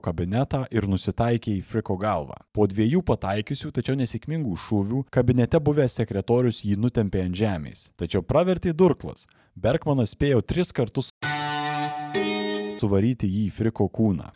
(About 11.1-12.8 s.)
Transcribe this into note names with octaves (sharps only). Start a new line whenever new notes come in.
D3 F#5 F#6
G#3 D#4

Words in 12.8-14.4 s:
suvaryti jį į Friko kūną.